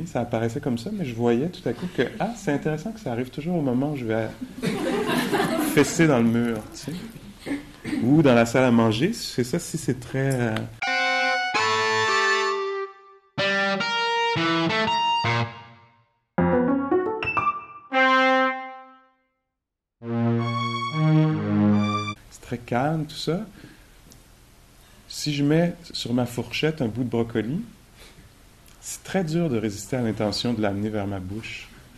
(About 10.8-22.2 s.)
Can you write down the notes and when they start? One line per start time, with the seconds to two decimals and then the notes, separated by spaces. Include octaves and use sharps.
10.83 C5 F#5 G5
11.56 A3 A4 A5 B5
12.09 G4
13.39 G3
13.80 A#4
14.37 E3
14.70 A3
14.88 A#5
15.25 A#2
16.38 F2
16.53 B3
16.68 C#4
16.91 F#4
17.06 A4
17.23 E7
17.37 D6
17.92 C4
20.00 A#2
20.36 C#6
20.90 D#3
21.29 G#2
21.70 D6